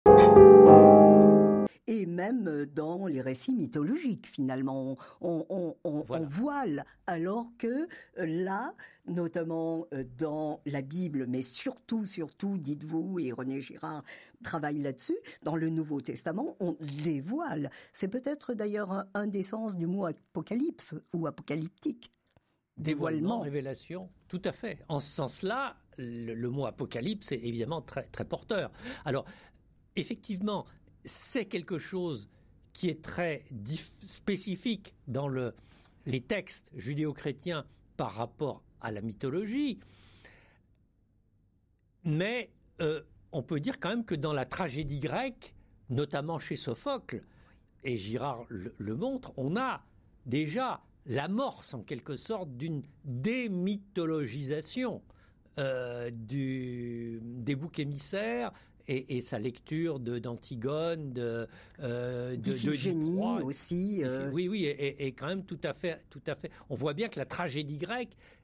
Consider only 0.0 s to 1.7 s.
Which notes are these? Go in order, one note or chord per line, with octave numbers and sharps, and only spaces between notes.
G2 D3 F3 A3 G#4
G4
G#2 D#3 G#3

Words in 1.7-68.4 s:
et même dans les récits mythologiques, finalement. On, voile, alors que euh, là, notamment euh, dans la Bible, mais surtout, surtout, dites-vous, et René Girard travaille là-dessus, dans le Nouveau Testament, on dévoile. C'est peut-être d'ailleurs un, des sens du mot apocalypse ou apocalyptique. Dévoilement, révélation, tout à fait. En ce sens-là, le, mot apocalypse est évidemment très, très porteur. Alors, effectivement, c'est quelque chose qui est très spécifique dans les textes judéo-chrétiens par rapport à la mythologie. Mais euh, on peut dire quand même que dans la tragédie grecque, notamment chez Sophocle, et Girard le montre, on a déjà l'amorce en quelque sorte d'une démythologisation euh, du, des boucs émissaires et, sa lecture de d'Antigone, de euh, de, aussi. Euh. Oui, oui, et, quand même tout à fait, tout à fait. On voit bien que la tragédie grecque